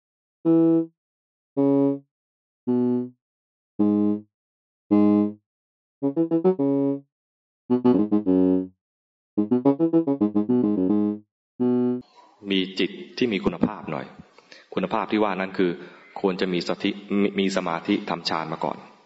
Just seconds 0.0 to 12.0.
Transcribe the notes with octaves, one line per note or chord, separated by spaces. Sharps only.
E3
C#3
B2
G#2
G#2
C#3
E3
E3
F#3
C#3
B2
B2
F#2
G#2
G#2
F#2
G#2
B2
C#3
E3
E3
C#3
G#2
G#2
B2
G#2
F#2
G#2
B2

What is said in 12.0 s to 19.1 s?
มีจิตที่มีคุณภาพหน่อยคุณภาพที่ว่านั้นคือควรจะมีสติมีสมาธิทำฌานมาก่อน